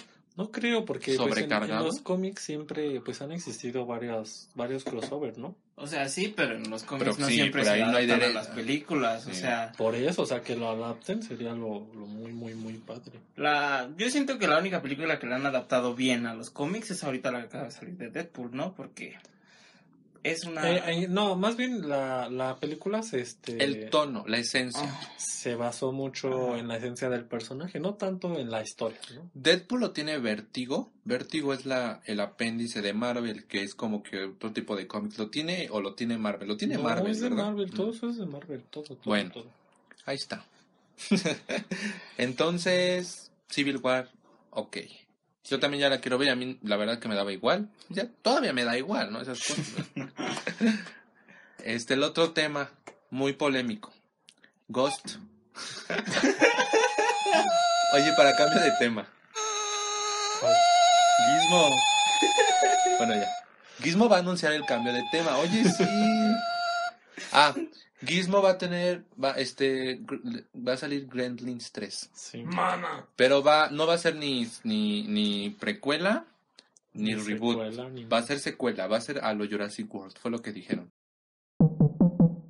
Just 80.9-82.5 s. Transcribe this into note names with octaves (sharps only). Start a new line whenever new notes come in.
D#3
D3
F3
E3